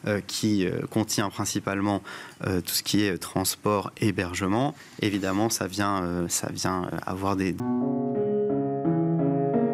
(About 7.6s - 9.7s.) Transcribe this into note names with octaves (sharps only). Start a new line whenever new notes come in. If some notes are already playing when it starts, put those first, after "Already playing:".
Already playing: B2
C#3
G#3
C#3
E3
C#3
A#3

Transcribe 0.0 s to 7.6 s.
qui contient principalement euh, tout ce qui est transport, hébergement, évidemment, ça vient, euh, ça vient avoir des,